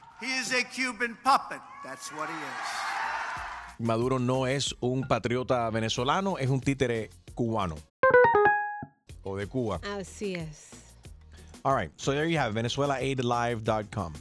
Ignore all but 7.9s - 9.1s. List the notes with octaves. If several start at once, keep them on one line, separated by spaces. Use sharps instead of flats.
C5
B4
A#5
G#4
G#5